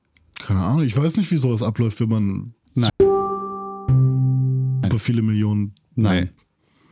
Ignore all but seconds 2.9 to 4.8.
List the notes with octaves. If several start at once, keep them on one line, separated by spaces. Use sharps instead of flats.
G4
C3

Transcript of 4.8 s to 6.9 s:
super viele Millionen. nein.